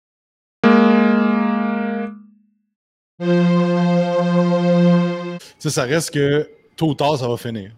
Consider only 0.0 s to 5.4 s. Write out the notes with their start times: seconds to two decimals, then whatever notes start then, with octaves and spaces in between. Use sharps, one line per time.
0.64 G#3 A#3
3.19 F3 C5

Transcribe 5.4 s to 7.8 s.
ça reste que tôt ou tard, ça va finir.